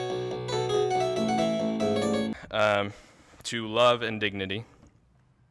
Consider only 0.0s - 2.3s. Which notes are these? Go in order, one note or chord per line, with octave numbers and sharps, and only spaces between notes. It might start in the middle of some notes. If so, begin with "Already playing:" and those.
Already playing: B2 C#5
B1
B1
B4
B2 A4
B2 G#4
B1 F#5
E5
A1 E5
F#5
E3 E5
A1
G#2 E5
C#5
A1 D5
C#5